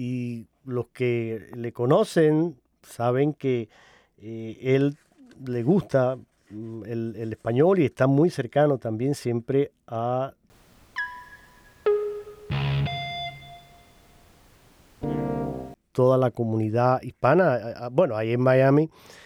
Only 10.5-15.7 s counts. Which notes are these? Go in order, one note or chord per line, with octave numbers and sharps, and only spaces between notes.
B5 G#6
G#4
C#2
F5
C2 D3 A#3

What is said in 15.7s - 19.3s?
toda la comunidad hispana. Bueno, ahí en Miami